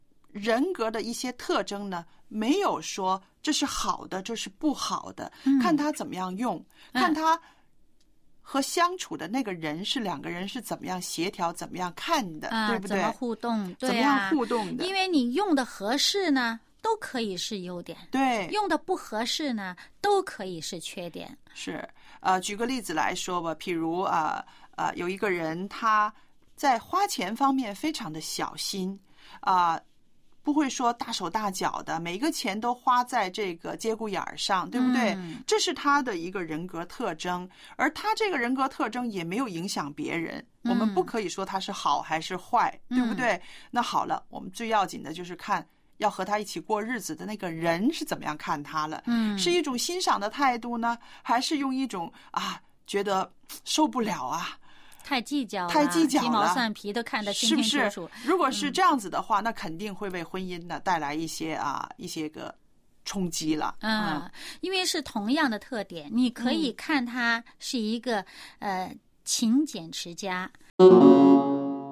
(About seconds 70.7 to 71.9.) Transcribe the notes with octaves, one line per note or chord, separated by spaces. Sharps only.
F#3
A#2
C#3